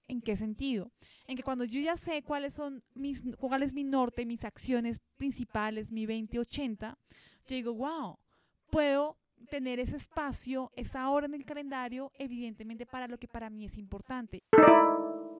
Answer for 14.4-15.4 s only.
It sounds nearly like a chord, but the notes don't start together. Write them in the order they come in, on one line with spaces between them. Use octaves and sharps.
A4 D#4 D5 E4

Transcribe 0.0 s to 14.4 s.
¿En qué sentido? En que cuando yo ya sé cuáles son mis, cuál es mi norte, mis acciones principales, mi 2080, yo digo, wow, puedo tener ese espacio, esa hora en el calendario, evidentemente para lo que para mí es importante.